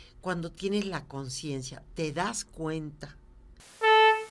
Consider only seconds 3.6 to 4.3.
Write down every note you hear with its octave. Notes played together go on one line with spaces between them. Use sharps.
A4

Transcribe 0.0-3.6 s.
cuando tienes la conciencia, te das cuenta